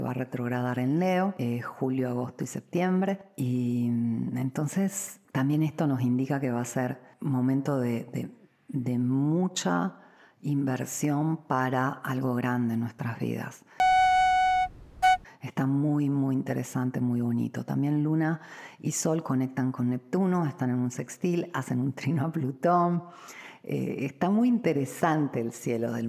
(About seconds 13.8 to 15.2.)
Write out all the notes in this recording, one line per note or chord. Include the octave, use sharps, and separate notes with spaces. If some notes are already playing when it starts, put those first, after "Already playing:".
Already playing: F#5
F#5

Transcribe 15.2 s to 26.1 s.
Está muy, muy interesante, muy bonito. También Luna y Sol conectan con Neptuno, están en un sextil, hacen un trino a Plutón. Eh, está muy interesante el cielo del